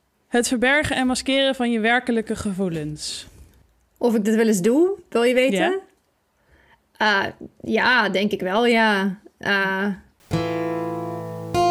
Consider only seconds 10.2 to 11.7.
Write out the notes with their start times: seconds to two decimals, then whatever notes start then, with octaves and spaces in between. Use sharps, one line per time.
10.31 A2 E3 F4
11.55 F4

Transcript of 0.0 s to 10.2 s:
het verbergen en maskeren van je werkelijke gevoelens. Of ik dit wel eens doe, wil je weten? Ja, uh, ja denk ik wel, ja. Uh,